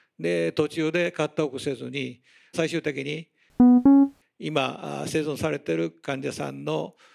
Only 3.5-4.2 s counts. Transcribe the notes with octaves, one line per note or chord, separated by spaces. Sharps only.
B3
C#4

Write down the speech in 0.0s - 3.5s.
で途中でカットオフせずに最終的に